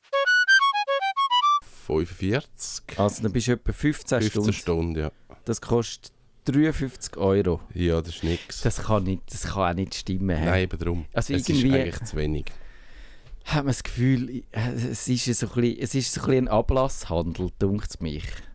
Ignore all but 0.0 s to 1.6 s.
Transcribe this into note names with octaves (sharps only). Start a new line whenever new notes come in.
C#5
F#6
G6
C#6
G#5
C#5
G5
C#6
B5
D6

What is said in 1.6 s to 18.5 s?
45. Also dann bist du etwa 15, 15 Stunden. Stunden, ja. Das kostet 53 Euro. Ja, das ist nichts. Das kann, nicht, das kann auch nicht stimmen. hä? Nein, eben darum. Also es irgendwie- ist eigentlich zu wenig. Hat man das Gefühl, es ist so ein bisschen, es ist so ein, bisschen ein Ablasshandel, dunkt es mich.